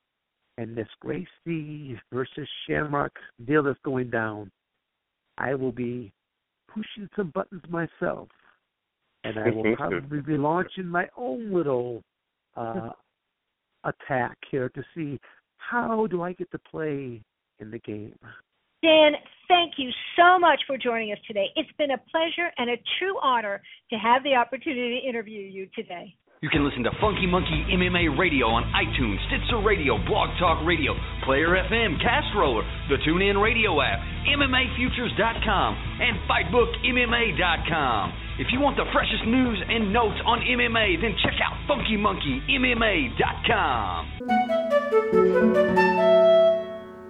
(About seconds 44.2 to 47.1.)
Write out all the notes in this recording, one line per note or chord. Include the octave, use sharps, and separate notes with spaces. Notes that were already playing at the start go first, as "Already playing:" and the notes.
Already playing: B3
A3 F#5
E5
D5
A4
F#3 A4
B4
A3
D5
F#3
A5
E5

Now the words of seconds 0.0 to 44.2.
and this Gracie versus Shamrock deal that's going down, I will be pushing some buttons myself, and I will probably be launching my own little uh, attack here to see how do I get to play in the game. Dan, thank you so much for joining us today. It's been a pleasure and a true honor to have the opportunity to interview you today. You can listen to Funky Monkey MMA Radio on iTunes, Stitcher Radio, Blog Talk Radio, Player FM, Cast Roller, the TuneIn Radio app, MMAFutures.com, and FightBookMMA.com. If you want the freshest news and notes on MMA, then check out FunkyMonkeyMMA.com.